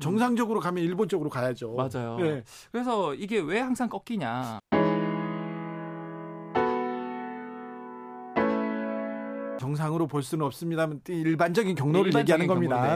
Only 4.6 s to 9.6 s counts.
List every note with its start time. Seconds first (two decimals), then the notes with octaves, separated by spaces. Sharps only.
4.72 E3 G#3 D#4 G#4 C#5
6.55 B3 F#4 A4
8.36 A3 C#4 E4 B4 E5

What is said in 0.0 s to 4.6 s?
정상적으로 가면 일본 쪽으로 가야죠. 맞아요. 네. 그래서 이게 왜 항상 꺾이냐?